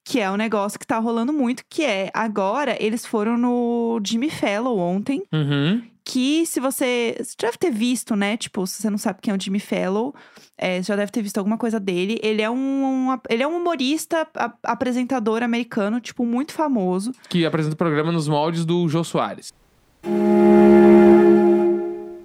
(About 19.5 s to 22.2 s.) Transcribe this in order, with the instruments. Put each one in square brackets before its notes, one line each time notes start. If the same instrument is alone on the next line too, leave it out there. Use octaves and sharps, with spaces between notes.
[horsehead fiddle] G#3 F4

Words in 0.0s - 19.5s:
Que é um negócio que tá rolando muito, que é agora eles foram no Jimmy Fallon ontem. Uhum. Que se você. Você deve ter visto, né? Tipo, se você não sabe quem é o Jimmy Fallon, é, você já deve ter visto alguma coisa dele. Ele é um, um- ele é um humorista, a- apresentador americano, tipo, muito famoso. Que apresenta o programa nos moldes do Jô Soares.